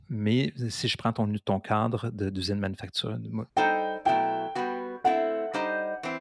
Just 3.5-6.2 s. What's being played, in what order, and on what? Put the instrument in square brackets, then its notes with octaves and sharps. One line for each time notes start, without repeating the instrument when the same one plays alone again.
[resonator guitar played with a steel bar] G3 D#4 A4 C5 D#5 [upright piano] G5
[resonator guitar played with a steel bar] B2 F#3 A3 E4 [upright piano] G5
[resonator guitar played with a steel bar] G3 B3 F#4
[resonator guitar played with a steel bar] A3 C4 E4 [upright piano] F#5
[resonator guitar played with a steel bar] G3 D#4 G4 C5 D#5
E3 C4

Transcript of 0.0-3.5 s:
mais si je prends ton, ton cadre d'usine manufacture,